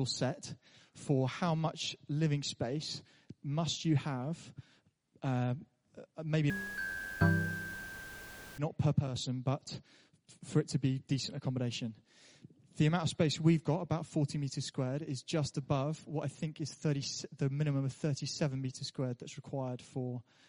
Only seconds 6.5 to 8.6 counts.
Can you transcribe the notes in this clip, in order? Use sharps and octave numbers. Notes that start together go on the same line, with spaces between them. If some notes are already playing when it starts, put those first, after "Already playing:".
Already playing: G3 G#6
G6
G2 E3 G3 G6